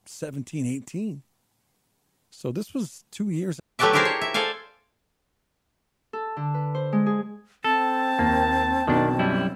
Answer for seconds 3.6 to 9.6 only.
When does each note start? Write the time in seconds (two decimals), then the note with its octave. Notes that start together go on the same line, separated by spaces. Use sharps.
3.79 F#3 A3 G4 B4 D5 E5
3.93 E4 G4 G#4 A#4 C5 D5
4.05 C#5
4.21 E5
4.34 A4 C5 D5 F5 G#5
6.13 A4
6.37 D3
6.54 B4
6.75 C5
6.92 G#3
7.06 G#4
7.64 C4 A4 A5
8.19 D#2 A#3
8.87 B1 B2 D#3 D4
9.19 F#2 G3 E4